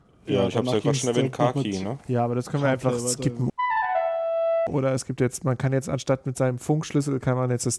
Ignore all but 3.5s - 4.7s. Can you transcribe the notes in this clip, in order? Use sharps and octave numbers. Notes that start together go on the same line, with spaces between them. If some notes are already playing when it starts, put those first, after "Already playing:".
B5
A5
F#5
E5